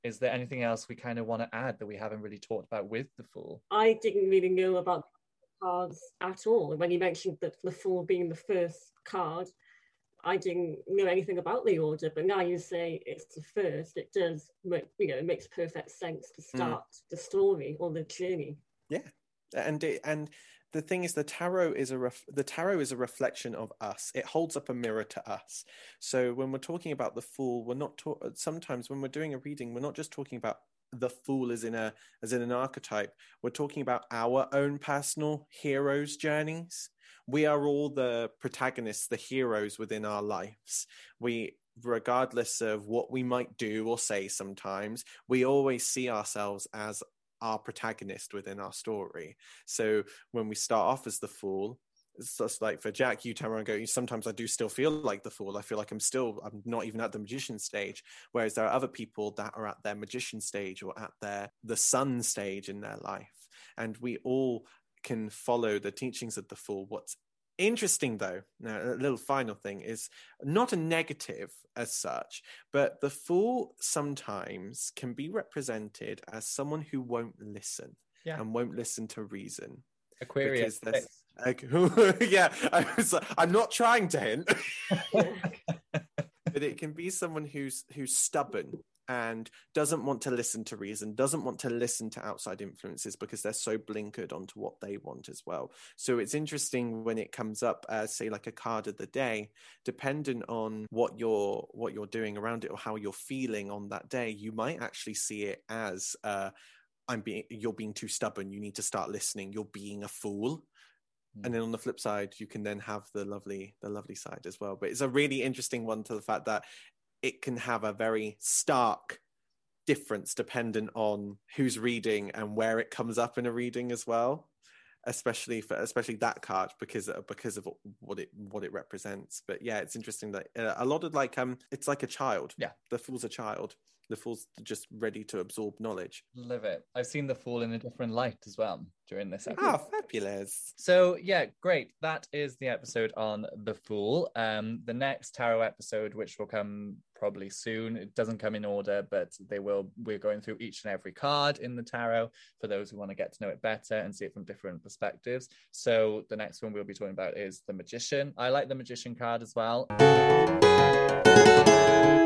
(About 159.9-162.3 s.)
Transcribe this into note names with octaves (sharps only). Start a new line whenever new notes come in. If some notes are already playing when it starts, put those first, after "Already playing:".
Already playing: G#2
C#3 F#4 A4
C#3
E3
F#2
F#2 G#4 B4
C#3
C#3
F#2
F#2 F#4 A4
F#2 G#4
F#4 A4
D3
E4 G#4
F#2
D3
D3